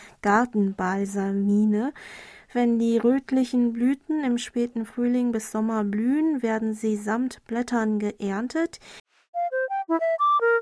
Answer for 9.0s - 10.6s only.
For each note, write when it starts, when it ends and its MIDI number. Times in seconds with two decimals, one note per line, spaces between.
9.35 9.47 77
9.52 9.68 72
9.69 9.82 79
9.89 9.99 64
10.00 10.15 76
10.19 10.40 86
10.41 10.57 70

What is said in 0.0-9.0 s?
Gartenbalsamine. Wenn die rötlichen Blüten im späten Frühling bis Sommer blühen, werden sie samt Blättern geerntet.